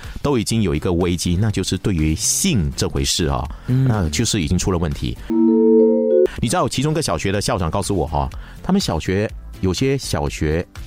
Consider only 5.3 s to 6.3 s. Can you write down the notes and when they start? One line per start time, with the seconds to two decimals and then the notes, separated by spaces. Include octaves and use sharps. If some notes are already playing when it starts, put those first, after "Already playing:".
Already playing: A#3 E4
5.48 A4
5.79 C5
6.11 F#4